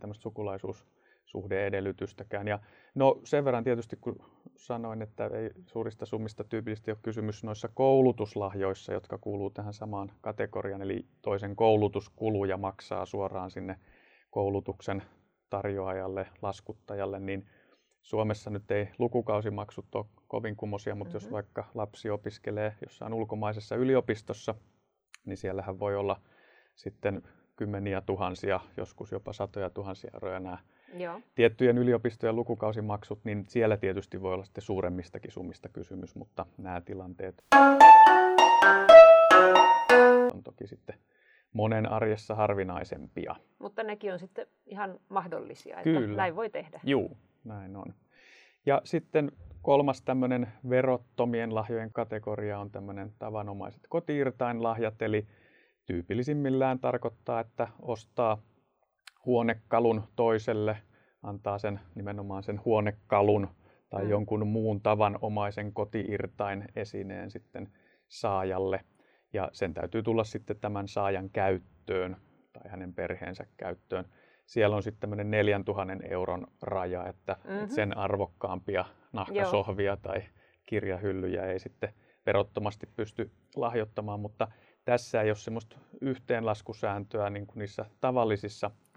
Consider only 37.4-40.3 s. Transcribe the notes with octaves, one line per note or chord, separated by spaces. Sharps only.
C#4
A5
F#4
A#5
G3
E5
F#3
A#5
B3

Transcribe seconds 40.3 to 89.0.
on toki sitten monen arjessa harvinaisempia. Mutta nekin on sitten ihan mahdollisia, että Kyllä. näin voi tehdä. Joo, näin on. Ja sitten kolmas tämmöinen verottomien lahjojen kategoria on tämmöinen tavanomaiset kotiirtain lahjat, eli tyypillisimmillään tarkoittaa, että ostaa huonekalun toiselle, antaa sen nimenomaan sen huonekalun tai mm. jonkun muun tavanomaisen kotiirtain esineen sitten saajalle. Ja sen täytyy tulla sitten tämän saajan käyttöön tai hänen perheensä käyttöön. Siellä on sitten tämmöinen 4000 euron raja, että mm-hmm. sen arvokkaampia nahkasohvia Joo. tai kirjahyllyjä ei sitten verottomasti pysty lahjoittamaan, mutta tässä ei ole semmoista yhteenlaskusääntöä niin kuin niissä tavallisissa